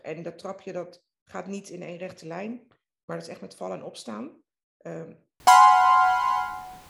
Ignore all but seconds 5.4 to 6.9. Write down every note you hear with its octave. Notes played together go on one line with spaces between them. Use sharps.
F#5 G#5 B5 C6 F6